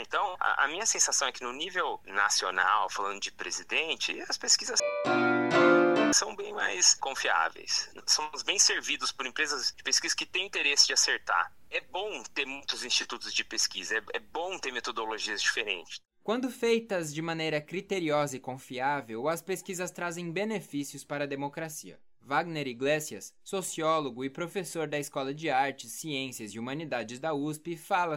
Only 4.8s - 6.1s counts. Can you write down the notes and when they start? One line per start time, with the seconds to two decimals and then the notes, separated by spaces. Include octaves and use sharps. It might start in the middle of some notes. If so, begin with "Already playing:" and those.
Already playing: B4 D5
5.05 B2 B3 D4 F4
5.51 E3 B3 D4 F4 C5
5.96 A3 D4 A4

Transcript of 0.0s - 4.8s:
Então, a, a, minha sensação é que no nível nacional, falando de presidente, as pesquisas